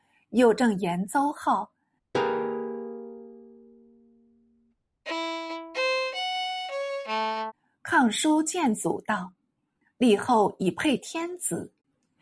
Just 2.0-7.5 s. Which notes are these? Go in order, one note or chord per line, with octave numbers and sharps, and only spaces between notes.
A#3 G4 G#4 A#4 B4
E4
C5
F#5
C#5
A3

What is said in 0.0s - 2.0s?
又正言邹号，